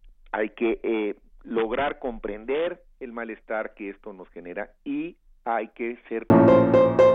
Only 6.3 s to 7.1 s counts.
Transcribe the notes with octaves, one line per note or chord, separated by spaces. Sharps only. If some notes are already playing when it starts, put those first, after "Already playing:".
Already playing: A#1 A2 F3 A#3 C#4
C5
C5
C5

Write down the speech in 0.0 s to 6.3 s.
hay que eh, lograr comprender el malestar que esto nos genera y hay que ser